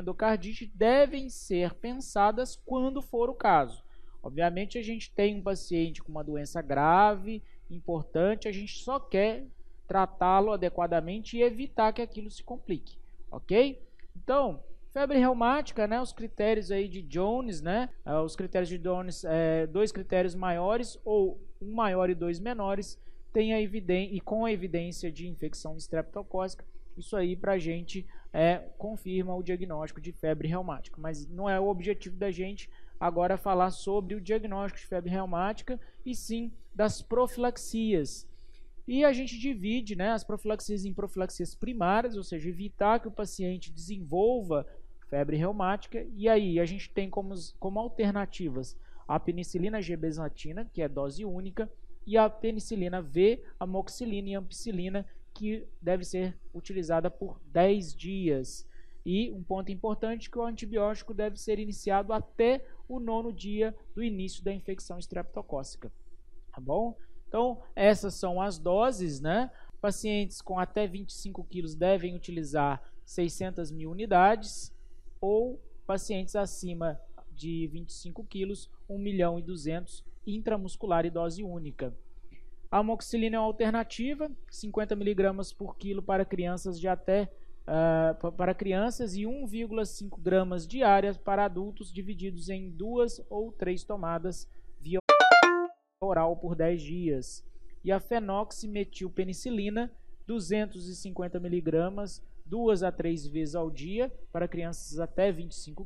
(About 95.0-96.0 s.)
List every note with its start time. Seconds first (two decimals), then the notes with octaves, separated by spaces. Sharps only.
95.09 D5
95.20 F#5
95.31 F5
95.43 F4